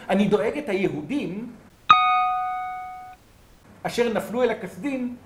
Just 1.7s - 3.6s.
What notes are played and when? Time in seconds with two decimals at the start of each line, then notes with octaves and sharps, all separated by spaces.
1.90 F#5 D#6